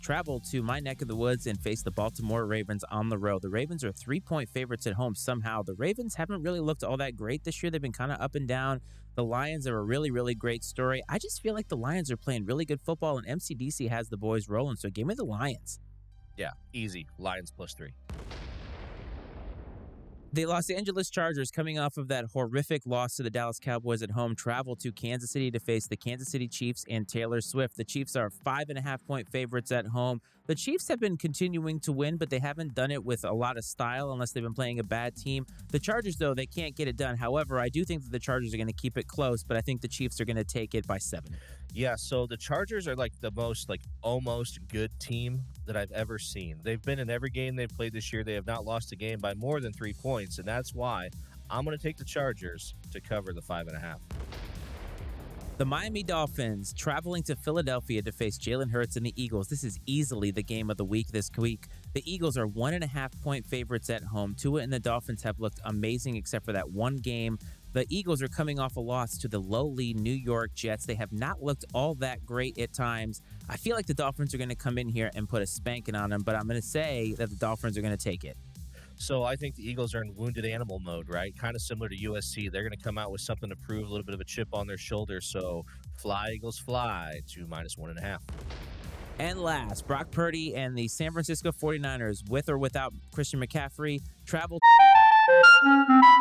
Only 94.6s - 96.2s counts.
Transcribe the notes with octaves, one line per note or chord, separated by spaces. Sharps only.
A#5
G5
A5
A5
C5
F6
C#4
C4
B5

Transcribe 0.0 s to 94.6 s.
travel to my neck of the woods and face the Baltimore Ravens on the road. The Ravens are three point favorites at home somehow. The Ravens haven't really looked all that great this year. They've been kind of up and down. The Lions are a really, really great story. I just feel like the Lions are playing really good football, and MCDC has the boys rolling. So give me the Lions. Yeah, easy. Lions plus three. The Los Angeles Chargers, coming off of that horrific loss to the Dallas Cowboys at home, travel to Kansas City to face the Kansas City Chiefs and Taylor Swift. The Chiefs are five and a half point favorites at home. The Chiefs have been continuing to win, but they haven't done it with a lot of style unless they've been playing a bad team. The Chargers, though, they can't get it done. However, I do think that the Chargers are going to keep it close, but I think the Chiefs are going to take it by seven. Yeah, so the Chargers are like the most like almost good team that I've ever seen. They've been in every game they've played this year. They have not lost a game by more than three points, and that's why I'm going to take the Chargers to cover the five and a half. The Miami Dolphins traveling to Philadelphia to face Jalen Hurts and the Eagles. This is easily the game of the week this week. The Eagles are one and a half point favorites at home. Tua and the Dolphins have looked amazing except for that one game. The Eagles are coming off a loss to the lowly New York Jets. They have not looked all that great at times. I feel like the Dolphins are going to come in here and put a spanking on them, but I'm going to say that the Dolphins are going to take it. So I think the Eagles are in wounded animal mode, right? Kind of similar to USC. They're going to come out with something to prove, a little bit of a chip on their shoulder. So fly, Eagles, fly to minus one and a half. And last, Brock Purdy and the San Francisco 49ers, with or without Christian McCaffrey, travel